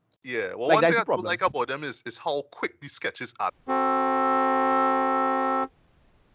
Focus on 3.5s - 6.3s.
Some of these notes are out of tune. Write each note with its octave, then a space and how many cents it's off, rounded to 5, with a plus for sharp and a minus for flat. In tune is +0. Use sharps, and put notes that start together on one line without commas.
C4 +20 F#4 +0 A4 +0